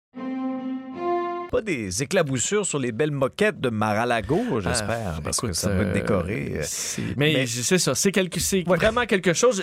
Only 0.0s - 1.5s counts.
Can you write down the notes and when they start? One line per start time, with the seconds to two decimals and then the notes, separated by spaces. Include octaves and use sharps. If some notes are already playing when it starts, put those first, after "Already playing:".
0.16 C4
0.58 C4
0.93 F4